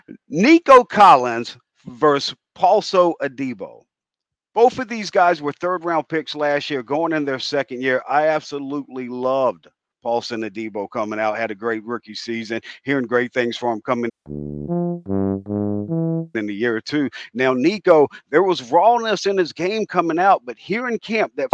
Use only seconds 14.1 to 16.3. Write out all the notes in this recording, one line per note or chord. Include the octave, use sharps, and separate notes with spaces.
D2
F3
G2
G#2
E3